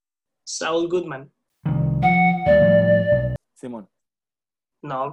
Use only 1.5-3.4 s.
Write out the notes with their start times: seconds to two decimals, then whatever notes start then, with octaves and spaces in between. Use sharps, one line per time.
1.66 C2 D#3
2.03 F3 F#5
2.46 D#2 G3 D5
2.61 A2 F3 G3
3.12 B1